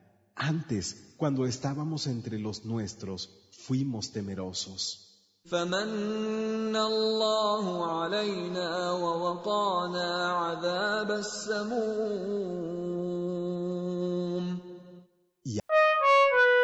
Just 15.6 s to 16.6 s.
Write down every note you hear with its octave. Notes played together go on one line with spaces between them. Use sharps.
D#5
C#5
B4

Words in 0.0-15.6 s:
antes, cuando estábamos entre los nuestros, fuimos temerosos. فمن الله علينا ووقانا عذاب السموم Y